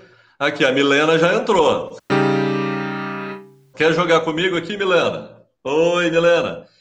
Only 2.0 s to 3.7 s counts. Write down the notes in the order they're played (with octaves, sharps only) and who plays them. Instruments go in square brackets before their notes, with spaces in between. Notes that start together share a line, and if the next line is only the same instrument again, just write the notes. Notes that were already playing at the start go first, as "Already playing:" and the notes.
[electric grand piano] C#3 G3 D#4 G4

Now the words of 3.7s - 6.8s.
Quer jogar comigo aqui, Milena? Oi, Milena.